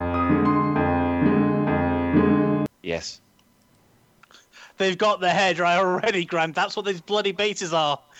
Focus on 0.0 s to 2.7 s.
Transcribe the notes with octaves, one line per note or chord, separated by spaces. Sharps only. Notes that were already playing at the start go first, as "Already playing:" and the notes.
Already playing: F2
D#6
D3 G#3
C6
F2
D3 G#3
F2
D3 G#3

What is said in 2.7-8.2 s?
Yes. They've got the hairdryer already, Grant. That's what these bloody bases are.